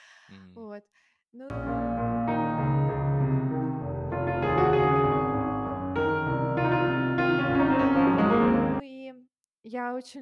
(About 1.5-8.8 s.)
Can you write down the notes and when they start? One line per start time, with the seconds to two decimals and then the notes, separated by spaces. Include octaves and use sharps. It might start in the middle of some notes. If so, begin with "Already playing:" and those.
Already playing: A#1 C#4
1.67 A#2
1.97 A#2
2.28 D#3 D#4
2.58 C#2
2.89 C#2
3.20 C3
3.51 D#3
3.81 F1
4.12 F1 F4
4.27 F4
4.42 D#2 G#4
4.58 F#4
4.73 C#3 G#4
5.04 G#1
5.34 G#1
5.65 F#2
5.96 D#3 A#4
6.26 C2
6.57 C2 F4
6.64 D#4
6.71 F4
6.88 C3
7.18 D#3 F4
7.39 C#4
7.49 G#1
7.55 C#4
7.59 D#4
7.70 C4
7.79 G#1 C#4
7.96 F3
8.07 G#2 F#3
8.18 G#3
8.30 A#3
8.41 D#2 C4